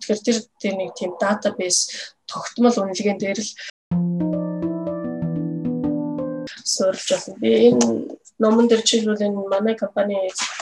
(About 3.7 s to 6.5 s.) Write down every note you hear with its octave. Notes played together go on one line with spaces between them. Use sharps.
F3
D#4
D5
E4
D5
B3
E3
D4
B3
D4
C5